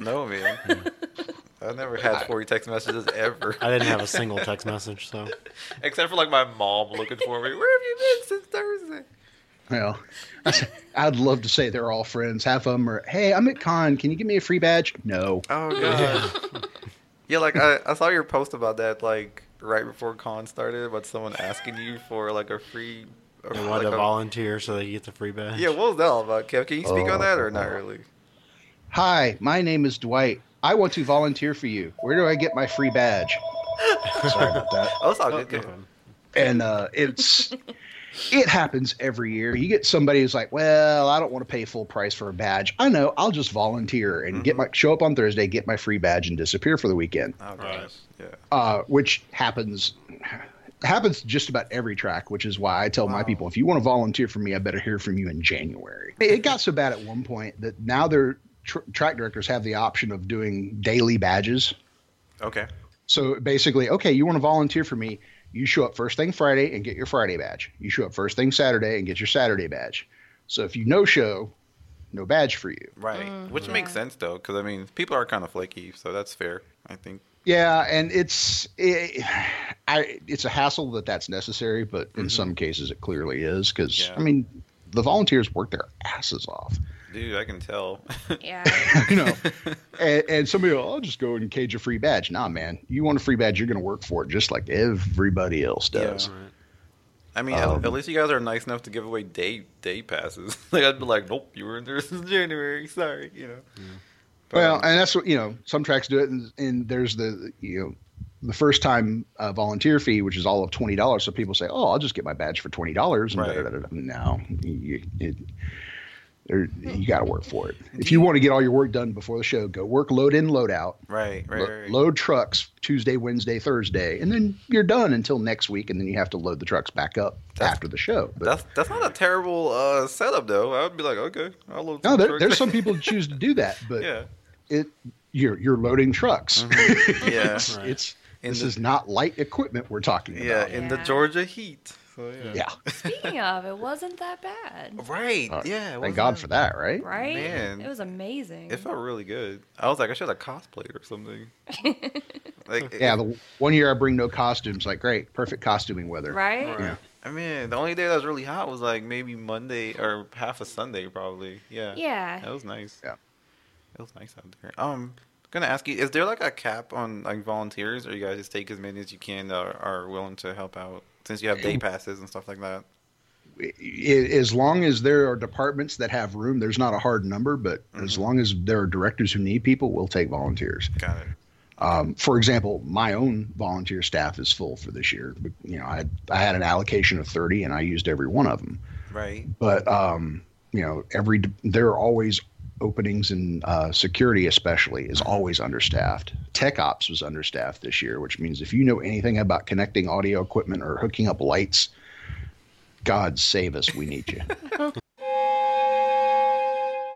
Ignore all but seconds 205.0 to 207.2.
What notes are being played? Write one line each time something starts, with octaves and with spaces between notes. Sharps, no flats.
C5 G#5